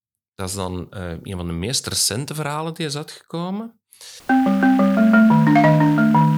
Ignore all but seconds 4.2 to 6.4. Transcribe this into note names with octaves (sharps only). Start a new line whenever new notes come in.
C4
G3
C4
G3
A3
A3
D#3
D4
F5
D#3 D#5
D4
A3
D#3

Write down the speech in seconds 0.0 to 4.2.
dat is dan eh, een van de meest recente verhalen die is uitgekomen.